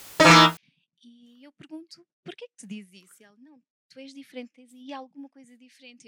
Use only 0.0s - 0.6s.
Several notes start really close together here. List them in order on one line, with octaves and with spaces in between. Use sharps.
D#4 E3 A#3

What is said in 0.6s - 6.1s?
E eu pergunto: Porquê que tu dizes isso? E ela: Não, tu és diferente, tens aí alguma coisa diferente.